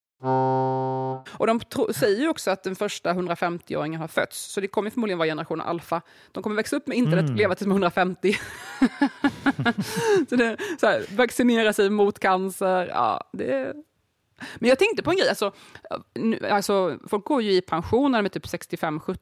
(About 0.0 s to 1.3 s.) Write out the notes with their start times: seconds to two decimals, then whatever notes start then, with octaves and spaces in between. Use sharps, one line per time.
0.22 C3